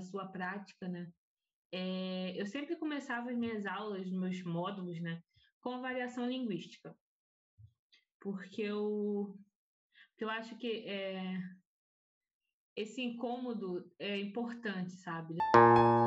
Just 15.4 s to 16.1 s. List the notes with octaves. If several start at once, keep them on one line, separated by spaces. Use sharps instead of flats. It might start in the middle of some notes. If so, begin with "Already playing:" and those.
Already playing: A5
A#2 G#5
G#5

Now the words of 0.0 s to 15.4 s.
sua prática, né? É, eu sempre começava as minhas aulas, meus módulos, né, com variação linguística, porque eu, porque eu acho que é, esse incômodo é importante, sabe?